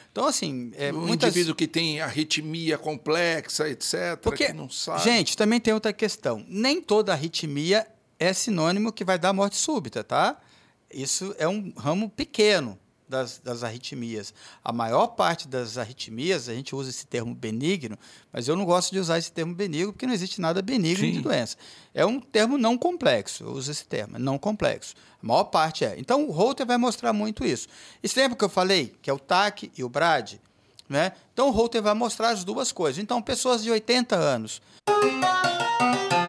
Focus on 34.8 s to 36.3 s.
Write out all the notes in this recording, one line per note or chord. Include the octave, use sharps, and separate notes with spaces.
G#4
C4
F#4
F4
A#4
B3
G4
F3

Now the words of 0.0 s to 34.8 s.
Então, assim, é, o muitas... indivíduo que tem arritmia complexa, etc., Porque, que não sabe. gente, também tem outra questão. Nem toda arritmia é sinônimo que vai dar morte súbita, tá? Isso é um ramo pequeno das, das arritmias. A maior parte das arritmias, a gente usa esse termo benigno, mas eu não gosto de usar esse termo benigno porque não existe nada benigno Sim. de doença. É um termo não complexo, eu uso esse termo, é não complexo. A maior parte é. Então, o Holter vai mostrar muito isso. Esse tempo que eu falei, que é o TAC e o BRAD, né? Então, o Holter vai mostrar as duas coisas. Então, pessoas de 80 anos,